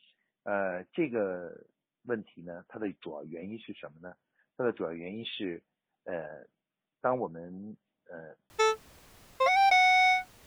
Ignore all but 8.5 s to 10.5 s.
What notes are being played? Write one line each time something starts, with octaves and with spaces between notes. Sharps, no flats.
A4
C5
F#5
G5
F#5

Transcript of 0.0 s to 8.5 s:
呃，这个问题呢，它的主要原因是什么呢？它的主要原因是，呃，当我们呃